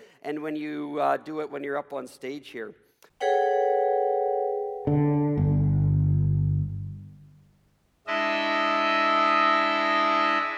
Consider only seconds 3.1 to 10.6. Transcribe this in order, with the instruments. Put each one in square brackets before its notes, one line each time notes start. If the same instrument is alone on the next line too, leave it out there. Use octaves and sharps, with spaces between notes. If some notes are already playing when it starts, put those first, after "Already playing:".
[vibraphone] G#4 A4 B4 C#5 F#5 G5
[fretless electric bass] D3
G1
[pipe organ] G#3 D4 E4 D#5 E5